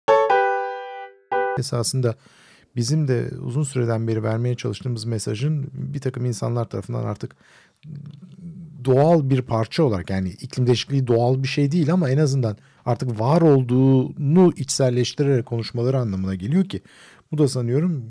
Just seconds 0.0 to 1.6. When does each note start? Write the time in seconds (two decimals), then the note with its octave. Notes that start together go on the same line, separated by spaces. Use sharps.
0.08 A4 C#5
0.30 G4 B4
1.32 G4 B4